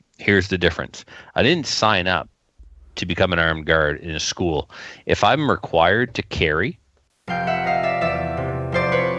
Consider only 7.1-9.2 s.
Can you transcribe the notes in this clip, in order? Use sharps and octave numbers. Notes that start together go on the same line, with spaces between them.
F1 F5 G5
E5 F#5
C3 D#5 F5
D5 E5
E2 D5 E5
C3
F1 C5 D5
B4 C#5